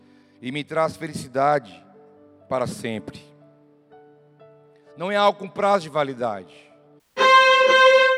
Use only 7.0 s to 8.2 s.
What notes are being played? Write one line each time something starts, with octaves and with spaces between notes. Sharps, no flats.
C5
C5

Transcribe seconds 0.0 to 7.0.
e me traz felicidade para sempre. Não é algo com prazo de validade.